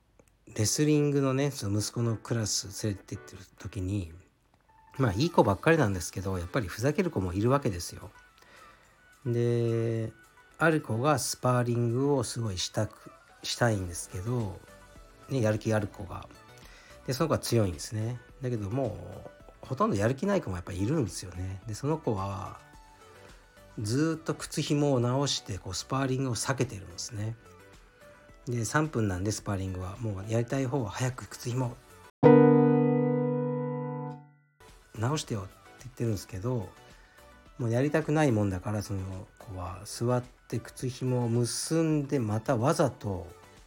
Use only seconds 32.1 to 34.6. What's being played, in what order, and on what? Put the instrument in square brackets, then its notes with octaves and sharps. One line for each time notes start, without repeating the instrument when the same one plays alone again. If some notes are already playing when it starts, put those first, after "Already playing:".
[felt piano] D3 B3 A#4 B4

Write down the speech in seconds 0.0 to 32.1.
レスリングのねその息子のクラス連れてってる時にまあいい子ばっかりなんですけどやっぱりふざける子もいるわけですよ。である子がスパーリングをすごいしたくしたいんですけど、ね、やる気ある子が。でその子は強いんですね。だけどもうほとんどやる気ない子もやっぱいるんですよね。でその子はずっと靴紐を直してこうスパーリングを避けてるんですね。で3分なんでスパーリングはもうやりたい方は早く靴紐